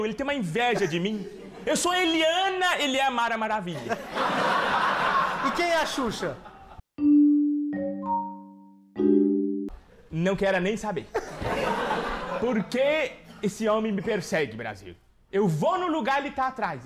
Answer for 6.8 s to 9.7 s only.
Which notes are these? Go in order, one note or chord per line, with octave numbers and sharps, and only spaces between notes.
D4
G3 C#5
A#5 C6
G#3 D4 D#4 F#4 G4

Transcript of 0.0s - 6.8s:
Ele tem uma inveja de mim. Eu sou Eliana, ele é a Mara Maravilha. E quem é a Xuxa?